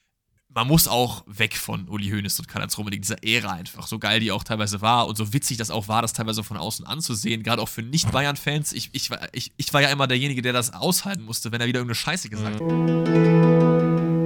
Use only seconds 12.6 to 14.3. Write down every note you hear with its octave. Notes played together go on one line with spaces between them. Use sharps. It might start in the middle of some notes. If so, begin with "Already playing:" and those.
Already playing: E3 A4 B4
B3
B3
E3 A4
B4
E3 A4
B3
B3
E3
E3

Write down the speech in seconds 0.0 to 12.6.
man muss auch weg von Uli Hoeneß und Karl-Heinz Rummenigge, dieser Ära einfach. So geil die auch teilweise war und so witzig das auch war, das teilweise von außen anzusehen. Gerade auch für Nicht-Bayern-Fans. Ich, ich, ich, ich war ja immer derjenige, der das aushalten musste, wenn er wieder irgendeine Scheiße gesagt mhm.